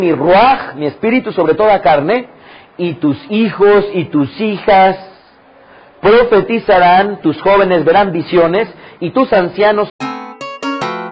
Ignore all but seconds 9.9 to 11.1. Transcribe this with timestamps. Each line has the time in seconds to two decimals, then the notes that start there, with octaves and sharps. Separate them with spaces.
10.00 A3 B3 C4 G#5
10.41 C#5
10.62 C#4 A#4 C#5
10.81 F3 A3 F#4 B4 G5